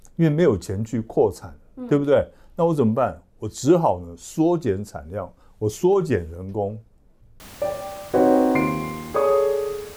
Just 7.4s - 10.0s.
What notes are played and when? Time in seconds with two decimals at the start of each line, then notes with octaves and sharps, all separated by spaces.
7.62 D5 G5
8.14 C4 D#4 F#4 G4 B4 C#5
8.54 D#2 F4 C6 C7 D7
9.14 G#4 A4 C#5 D5 D#6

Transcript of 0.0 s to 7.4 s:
因为没有钱去扩产，对不对？那我怎么办？我只好呢缩减产量，我缩减人工，